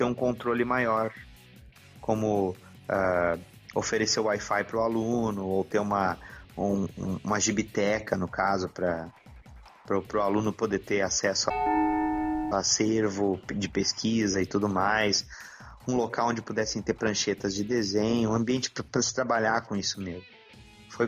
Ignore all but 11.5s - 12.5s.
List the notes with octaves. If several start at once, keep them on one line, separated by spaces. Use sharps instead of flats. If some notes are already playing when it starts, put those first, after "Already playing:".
Already playing: G#4 F#5 A5
D#4
D#4
D#4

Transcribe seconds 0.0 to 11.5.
um controle maior, como uh, oferecer Wi-Fi para o aluno, ou ter uma, um, uma gibiteca, no caso, para o aluno poder ter acesso